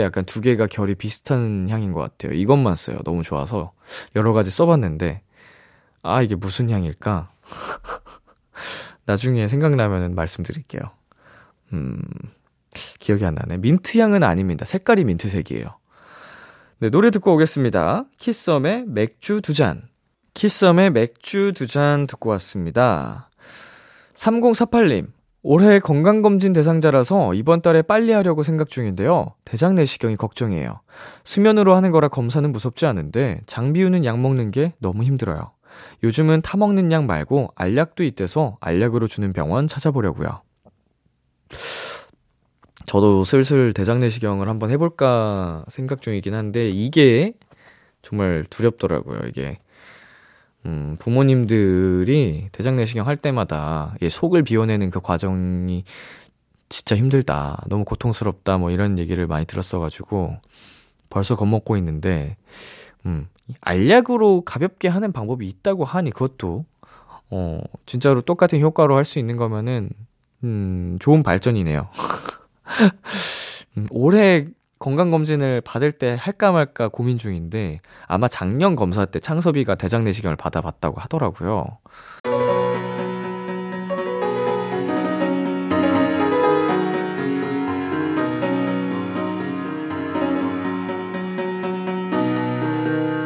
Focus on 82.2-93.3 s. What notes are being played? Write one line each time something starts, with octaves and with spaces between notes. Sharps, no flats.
B2 B4
C#5
B4
F#3 C#5
B4
F#3 B4
F#3
F#3
F#3
F#3
C#5
F#3
B4
B2 G#4
B4
F#3 G#4
C#3 F#4
D#4
F#3
D#4
F#3 C#4
F#3
F#2 D#4
C#4
F#2 D#4
D#3 G#4
B4
D#3 G#4
F#3 F#4
F#3
C#3
C#3
F#2
D#3
B2 D#4
F#3 C#4
F#3
G#2
F#3 D#4
C#3
D#3
F#2
F#3 D#4
C#4
G#2 C#4
F#3
F#3
F#3
F#3
F#3
F#3
B2 D#4
B2
D#3
D#3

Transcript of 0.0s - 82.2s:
약간 두 개가 결이 비슷한 향인 것 같아요. 이것만 써요. 너무 좋아서. 여러 가지 써봤는데, 아, 이게 무슨 향일까? 나중에 생각나면 말씀드릴게요. 음, 기억이 안 나네. 민트 향은 아닙니다. 색깔이 민트색이에요. 네, 노래 듣고 오겠습니다. 키썸의 맥주 두 잔. 키썸의 맥주 두잔 듣고 왔습니다. 3048님, 올해 건강검진 대상자라서 이번 달에 빨리 하려고 생각 중인데요. 대장 내시경이 걱정이에요. 수면으로 하는 거라 검사는 무섭지 않은데 장 비우는 약 먹는 게 너무 힘들어요. 요즘은 타먹는 약 말고 알약도 있대서 알약으로 주는 병원 찾아보려고요. 저도 슬슬 대장 내시경을 한번 해볼까 생각 중이긴 한데 이게 정말 두렵더라고요. 이게 음, 부모님들이 대장 내시경 할 때마다 예, 속을 비워내는 그 과정이 진짜 힘들다. 너무 고통스럽다. 뭐 이런 얘기를 많이 들었어가지고 벌써 겁먹고 있는데, 음, 알약으로 가볍게 하는 방법이 있다고 하니 그것도, 어, 진짜로 똑같은 효과로 할수 있는 거면은, 음, 좋은 발전이네요. 음, 올해 건강검진을 받을 때 할까 말까 고민 중인데, 아마 작년 검사 때 창섭이가 대장 내시경을 받아봤다고 하더라고요.